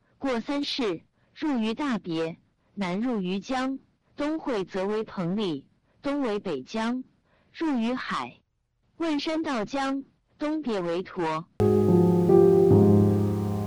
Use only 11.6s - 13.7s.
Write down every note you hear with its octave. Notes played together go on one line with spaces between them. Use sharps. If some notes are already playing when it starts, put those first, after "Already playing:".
Already playing: G#2 F#4 G#4
F3
F3 F4 G4
G#2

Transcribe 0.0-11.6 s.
过三市，入于大别，南入于江，东会则为彭蠡，东为北江，入于海。汶山到江，东别为沱。